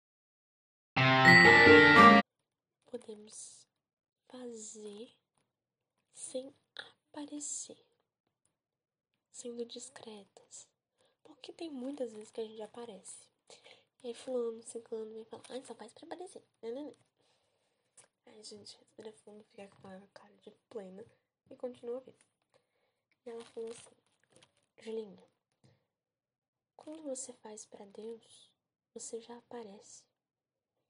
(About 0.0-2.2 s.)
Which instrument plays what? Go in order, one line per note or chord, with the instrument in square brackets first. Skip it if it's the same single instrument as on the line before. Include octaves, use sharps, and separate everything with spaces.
[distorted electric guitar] C3
[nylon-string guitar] F3 [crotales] A#6 B6
[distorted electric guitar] C#4 D4 [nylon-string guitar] A#4
[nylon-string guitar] D4 A4 [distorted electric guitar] A#4 G5
[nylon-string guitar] G#3 C#4 [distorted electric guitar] A#3 [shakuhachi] D6